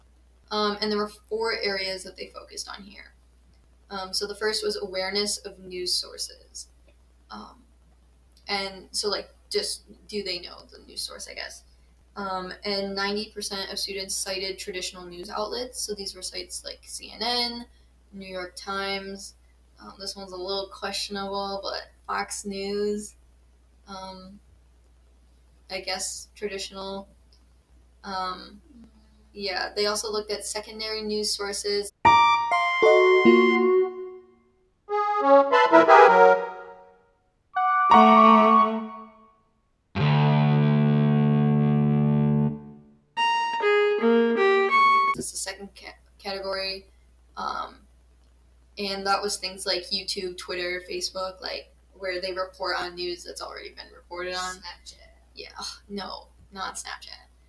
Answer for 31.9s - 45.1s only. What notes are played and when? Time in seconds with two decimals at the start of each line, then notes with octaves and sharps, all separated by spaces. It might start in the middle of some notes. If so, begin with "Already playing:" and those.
32.05 A#5 D6
32.52 F5 C6
32.82 F#4 A4 D#5
33.25 A#3 F4
34.90 G#4
35.21 C#4
35.52 B4 E5 A5 B5 C6
35.72 A#2 E3 E4 A#4 B4 E5
35.88 G4 G#4 A#4 B4 E5 G#5
36.07 F#3 A#4
37.56 F#5 D6
37.91 A3 F#5 A#5 C#6
39.96 D2 G2
43.17 A#5
43.62 G#4
44.00 A#3
44.38 G4
44.70 C#6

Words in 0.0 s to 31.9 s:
Um, and there were four areas that they focused on here. Um, so the first was awareness of news sources. Um, and so like just do they know the news source, I guess. Um, and 90% of students cited traditional news outlets. So these were sites like CNN, New York Times, um, this one's a little questionable, but Fox News, um, I guess traditional. Um, yeah, they also looked at secondary news sources.